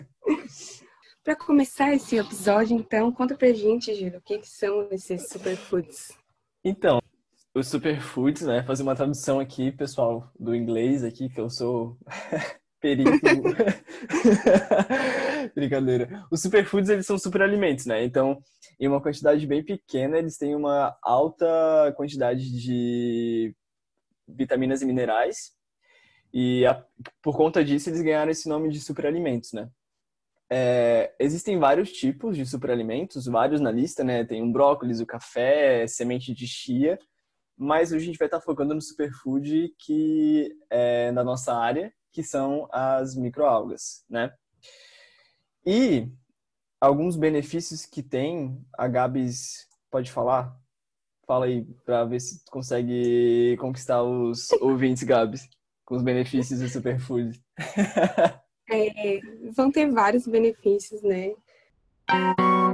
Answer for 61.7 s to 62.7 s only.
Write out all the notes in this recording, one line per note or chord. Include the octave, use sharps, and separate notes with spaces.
F#3 C4 G5 A#5
F#3 G3 B3 C#6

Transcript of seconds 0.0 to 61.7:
Pra começar esse episódio, então, conta pra gente, Giro, o que, que são esses superfoods? Então, os superfoods, né? Fazer uma tradução aqui, pessoal, do inglês aqui, que eu sou perito. Brincadeira. Os superfoods, eles são superalimentos, né? Então, em uma quantidade bem pequena, eles têm uma alta quantidade de vitaminas e minerais. E a- por conta disso, eles ganharam esse nome de superalimentos, né? É, existem vários tipos de superalimentos, vários na lista, né? Tem o brócolis, o café, semente de chia, mas hoje a gente vai estar focando no superfood que é da nossa área, que são as microalgas, né? E alguns benefícios que tem, a Gabs pode falar? Fala aí, para ver se tu consegue conquistar os ouvintes, Gabs, com os benefícios do superfood. É, vão ter vários benefícios, né?